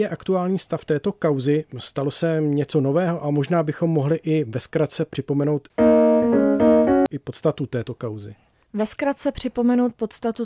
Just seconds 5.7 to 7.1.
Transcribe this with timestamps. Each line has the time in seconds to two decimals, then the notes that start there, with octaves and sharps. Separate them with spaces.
5.78 A#3 D#4
6.22 A#3
6.32 G#3 C#4
6.60 A#3 D#4
6.87 C#4 F#4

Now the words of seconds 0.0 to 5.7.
je aktuální stav této kauzy? Stalo se něco nového a možná bychom mohli i ve zkratce připomenout